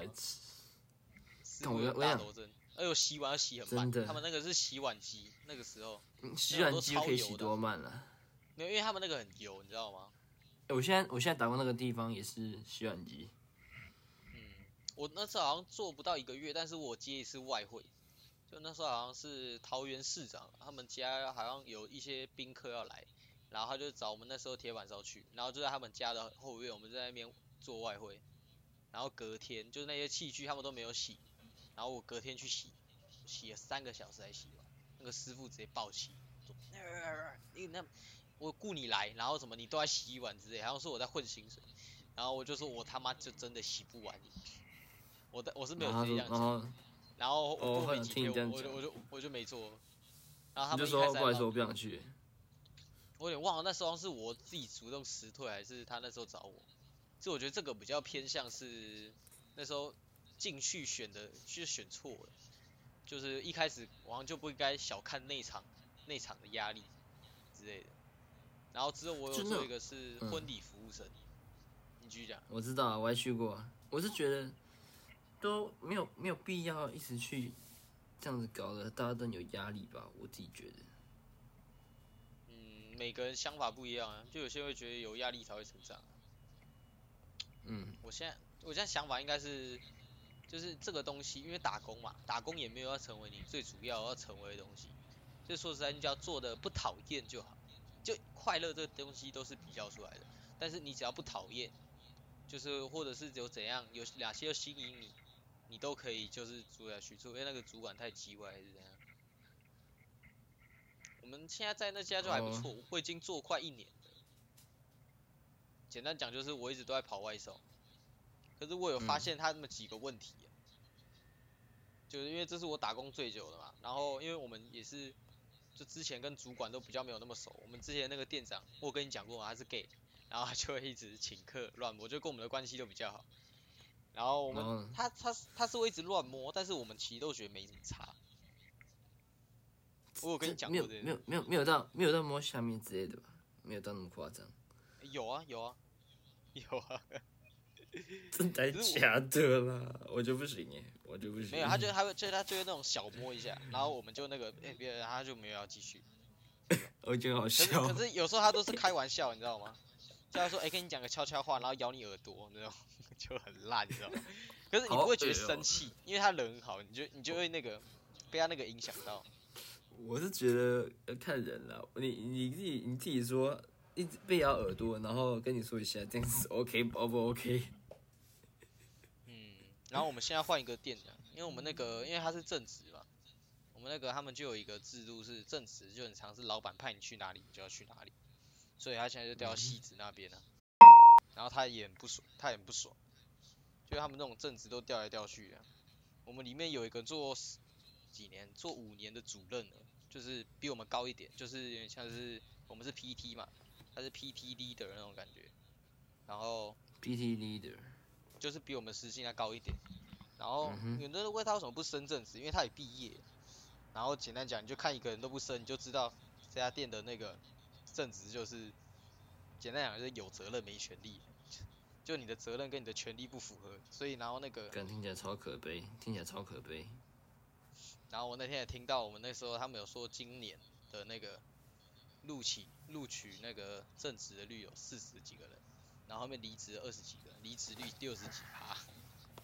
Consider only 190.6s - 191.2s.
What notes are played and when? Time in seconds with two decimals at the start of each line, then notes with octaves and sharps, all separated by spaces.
190.81 A#5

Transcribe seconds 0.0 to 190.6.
白痴。师傅有我我想点大头症，哎呦洗碗要洗很慢，真的。他们那个是洗碗机，那个时候。嗯洗碗机可以洗多慢了？没有，因为他们那个很油，你知道吗？欸我现在我现在打工那个地方也是洗碗机，嗯，我那次好像做不到一个月，但是我接一次外汇，就那时候好像是桃园市长，他们家好像有一些宾客要来，然后他就找我们那时候铁板烧去，然后就在他们家的后院，我们在那边做外汇，然后隔天就是那些器具他们都没有洗，然后我隔天去洗，洗了三个小时才洗完，那个师傅直接暴气，说你那我雇你来，然后什么你都在洗碗之类，好像说我在混薪水。然后我就说我他妈就真的洗不完，我的我是没有这样讲，然后我想没几天我我就我就我就没做，然后他们就们一开始还说我不想去，我有点忘了那时候是我自己主动辞退，还是他那时候找我。就我觉得这个比较偏向是那时候进去选的，就是选错了。就是一开始好像就不应该小看内场内场的压力之类的。然后之后我有做一个是婚礼服务生，你继续讲。我知道啊，我还去过。我是觉得都没有没有必要一直去这样子搞的，大家都有压力吧？我自己觉得。嗯，每个人想法不一样啊，就有些会觉得有压力才会成长。嗯，我现在我现在想法应该是，就是这个东西，因为打工嘛，打工也没有要成为你最主要要成为的东西。就说实在，你只要做的不讨厌就好。就快乐这个东西都是比较出来的，但是你只要不讨厌，就是或者是有怎样，有哪些吸引你，你都可以就是做下去，除非那个主管太叽歪还是怎样。我们现在在那家就还不错，我已经做快一年了。简单讲就是我一直都在跑外送，可是我有发现他那么几个问题，就是因为这是我打工最久的嘛，然后因为我们也是。就之前跟主管都比较没有那么熟，我们之前那个店长，我跟你讲过嘛，他是 gay，然后他就会一直请客乱摸，就跟我们的关系都比较好。然后我们他他他是会一直乱摸，但是我们其实都觉得没什么差。我有跟你讲过的，没有没有没有到没有到摸下面之类的吧，没有到那么夸张。有啊有啊有啊。真的假的啦？我就不行耶，我就不行。没有，他就他会，就他就会那种小摸一下，然后我们就那个，哎，别，他就没有要继续。我觉得好笑。可是有时候他都是开玩笑，你知道吗？就他说，哎，跟你讲个悄悄话，然后咬你耳朵那种，就很烂，你知道吗？可是你不会觉得生气，因为他人很好，你就你就会那个被他那个影响到。我是觉得要看人了，你你自己你自己说，一直被咬耳朵，然后跟你说一下，这样子 OK 不不 OK？然后我们现在换一个店的，因为我们那个，因为他是正职嘛，我们那个他们就有一个制度是正职就很常是老板派你去哪里你就要去哪里，所以他现在就调到戏子那边了，